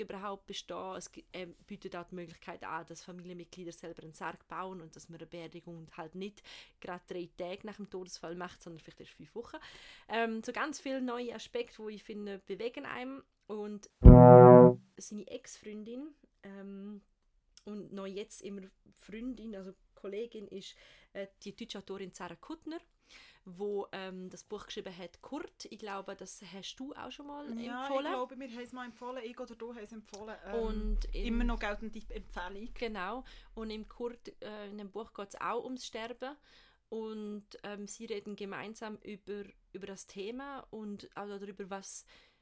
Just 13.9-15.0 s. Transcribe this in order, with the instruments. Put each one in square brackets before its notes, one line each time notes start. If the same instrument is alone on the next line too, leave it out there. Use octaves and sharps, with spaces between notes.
[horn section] B2 [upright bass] E3 F3